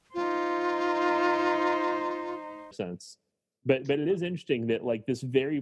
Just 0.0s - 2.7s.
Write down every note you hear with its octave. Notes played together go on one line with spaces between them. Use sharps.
D#4 F4 C5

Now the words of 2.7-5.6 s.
sense. But but it is interesting that like this very